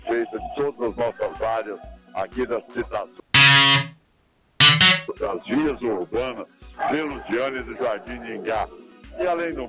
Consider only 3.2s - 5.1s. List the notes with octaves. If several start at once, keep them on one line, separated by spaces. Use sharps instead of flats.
C#3
D3
F#3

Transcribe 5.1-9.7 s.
das vias urbanas, pelos Diane do Jardim de Ingá. E além do